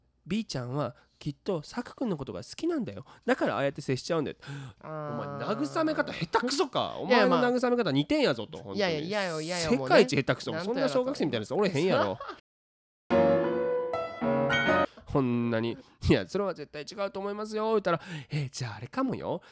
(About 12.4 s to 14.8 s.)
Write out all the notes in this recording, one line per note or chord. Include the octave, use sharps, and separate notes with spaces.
F#2 E3 A#3 C#4 F4
B4
E5
D#2 C#3
F6 F#6 A#6 C#7 G7
F#2 D4 F4 D#5 D#6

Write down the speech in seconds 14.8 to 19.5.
こんなに。いやそれは絶対違うと思いますよ。言ったらえじゃああれかもよ。